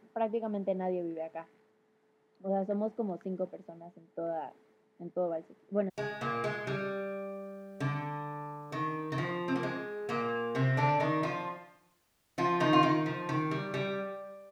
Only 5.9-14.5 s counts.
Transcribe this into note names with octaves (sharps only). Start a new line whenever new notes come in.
G#3
A#2 A#3
G#3
G3
D3
D#3
D#3
F3
C4
A#3
G#3
A#2 A#3
C3 C4
D3 D4
D#3 D#4
F3 F4
F3 F4
D#3 D#4
F4
D#3 D#4
F3
D#3
G3
G3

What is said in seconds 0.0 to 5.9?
prácticamente nadie vive acá. O sea, somos como cinco personas en toda, en todo Valsequillo, bueno,